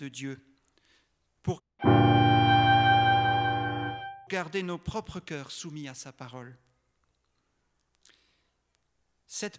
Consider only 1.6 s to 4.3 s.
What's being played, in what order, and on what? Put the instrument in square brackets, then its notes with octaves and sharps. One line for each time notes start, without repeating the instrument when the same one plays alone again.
[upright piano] D2 G2 A#2 [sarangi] G5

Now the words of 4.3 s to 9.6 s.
garder nos propres cœurs soumis à sa parole. Cette